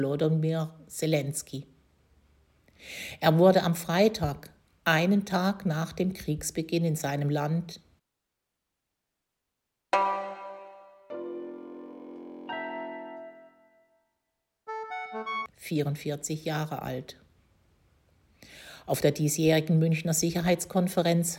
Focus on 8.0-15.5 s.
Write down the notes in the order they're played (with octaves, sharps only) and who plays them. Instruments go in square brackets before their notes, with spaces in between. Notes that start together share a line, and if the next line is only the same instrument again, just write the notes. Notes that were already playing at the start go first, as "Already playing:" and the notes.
[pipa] G3
[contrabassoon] F1 [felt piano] F4 B4 D5
[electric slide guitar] E5 A#5 [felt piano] F#5 A5 G6
[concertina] A4
F#5
A3
C#6